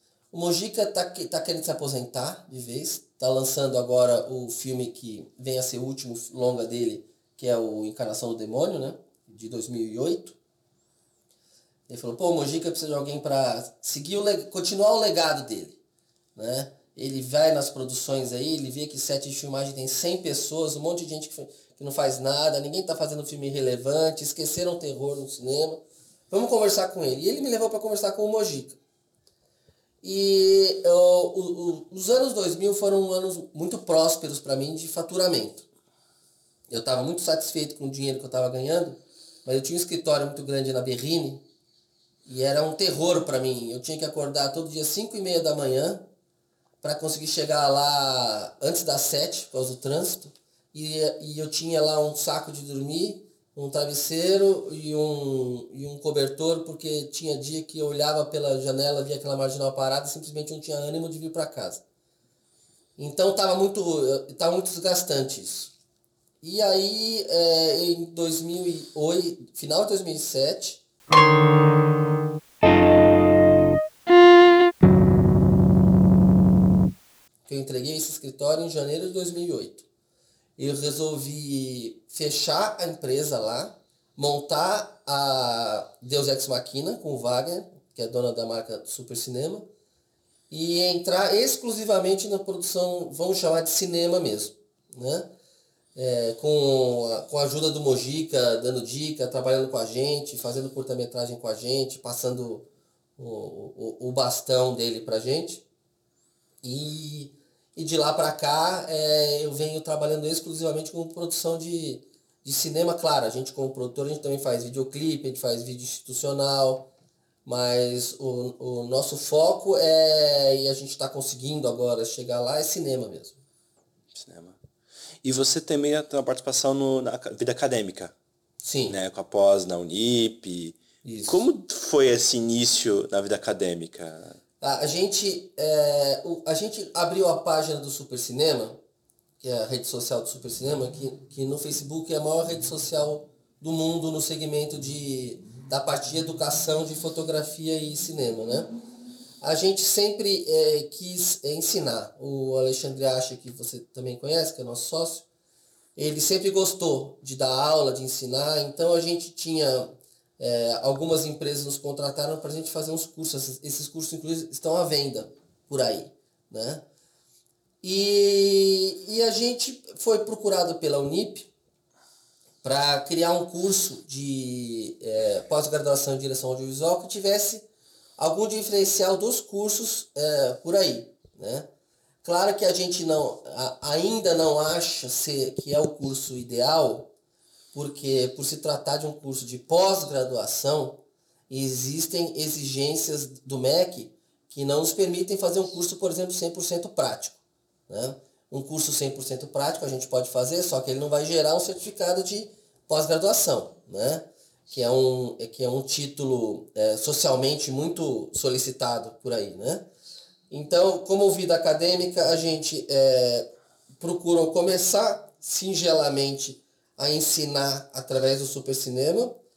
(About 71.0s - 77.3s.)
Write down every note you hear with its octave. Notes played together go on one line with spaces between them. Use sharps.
D3 D#3 C#5 C6
F#1 D#4 F4 A4 D#5
F4
G#1 C#2 F#2 F#3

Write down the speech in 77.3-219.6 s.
que eu entreguei esse escritório em janeiro de 2008 eu resolvi fechar a empresa lá, montar a Deus Ex Machina com o Wagner, que é dona da marca Super Cinema, e entrar exclusivamente na produção, vamos chamar de cinema mesmo, né? É, com, a, com a ajuda do Mojica, dando dica, trabalhando com a gente, fazendo curta-metragem com a gente, passando o, o, o bastão dele pra gente. E e de lá para cá é, eu venho trabalhando exclusivamente com produção de, de cinema. Claro, a gente como produtor a gente também faz videoclipe, a gente faz vídeo institucional, mas o, o nosso foco é, e a gente está conseguindo agora chegar lá, é cinema mesmo. Cinema. E você também tem uma participação no, na vida acadêmica. Sim. Né, com a pós na Unip. Isso. Como foi esse início na vida acadêmica? A gente, é, a gente abriu a página do Super Cinema, que é a rede social do Super Cinema, que, que no Facebook é a maior rede social do mundo no segmento de, da parte de educação de fotografia e cinema, né? A gente sempre é, quis ensinar. O Alexandre Acha, que você também conhece, que é nosso sócio, ele sempre gostou de dar aula, de ensinar, então a gente tinha é, algumas empresas nos contrataram para a gente fazer uns cursos. Esses cursos, inclusive, estão à venda por aí. Né? E, e a gente foi procurado pela Unip para criar um curso de é, pós-graduação em direção audiovisual que tivesse algum diferencial dos cursos é, por aí. Né? Claro que a gente não, a, ainda não acha ser, que é o curso ideal, porque por se tratar de um curso de pós-graduação, existem exigências do MEC que não nos permitem fazer um curso, por exemplo, 100% prático. Né? Um curso 100% prático a gente pode fazer, só que ele não vai gerar um certificado de pós-graduação, né? Que, é um, que é um título é, socialmente muito solicitado por aí. Né? Então, como vida acadêmica, a gente é, procura começar singelamente a ensinar através do Super Cinema.